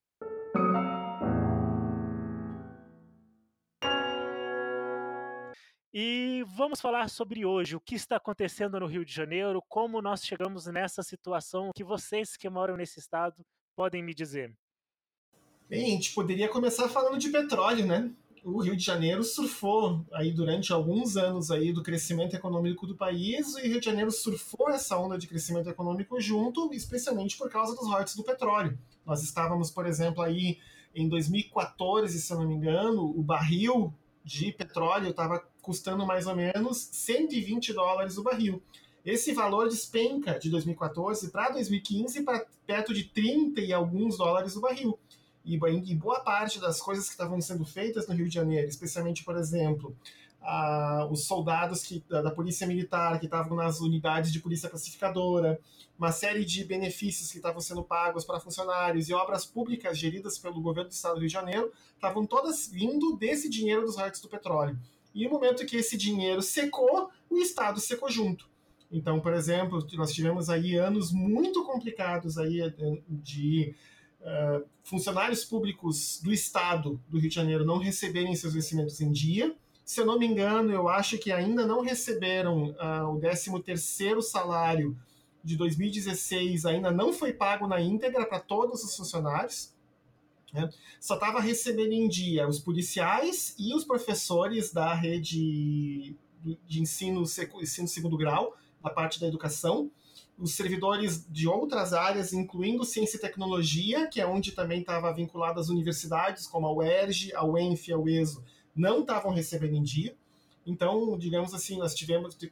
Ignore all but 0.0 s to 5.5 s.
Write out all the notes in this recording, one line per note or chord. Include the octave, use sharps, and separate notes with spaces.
A4
F#3 C4 D#6 C#7
F5 A#5 E6
E2 A2 C3
B2 C#4 F7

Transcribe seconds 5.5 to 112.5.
E vamos falar sobre hoje, o que está acontecendo no Rio de Janeiro, como nós chegamos nessa situação, que vocês que moram nesse estado podem me dizer. Bem, a gente poderia começar falando de petróleo, né? O Rio de Janeiro surfou aí durante alguns anos aí do crescimento econômico do país e o Rio de Janeiro surfou essa onda de crescimento econômico junto, especialmente por causa dos royalties do petróleo. Nós estávamos, por exemplo, aí em 2014, se eu não me engano, o barril de petróleo estava custando mais ou menos 120 dólares o barril. Esse valor despenca de 2014 para 2015 para perto de 30 e alguns dólares o barril e, e boa parte das coisas que estavam sendo feitas no Rio de Janeiro, especialmente, por exemplo, a, os soldados que, da, da, polícia militar que estavam nas unidades de polícia pacificadora, uma série de benefícios que estavam sendo pagos para funcionários e obras públicas geridas pelo governo do estado do Rio de Janeiro, estavam todas vindo desse dinheiro dos royalties do petróleo. E no momento que esse dinheiro secou, o estado secou junto. Então, por exemplo, nós tivemos aí anos muito complicados aí eh, de uh, funcionários públicos do Estado do Rio de Janeiro não receberem seus vencimentos em dia. Se eu não me engano, eu acho que ainda não receberam uh, o 13º salário de 2016, ainda não foi pago na íntegra para todos os funcionários. Né? Só estava recebendo em dia os policiais e os professores da rede de ensino, ensino segundo grau, da parte da educação. Os servidores de outras áreas, incluindo ciência e tecnologia, que é onde também estava vinculado às universidades, como a UERJ, a UENF a UESO, não estavam recebendo em dia. Então, digamos assim, nós tivemos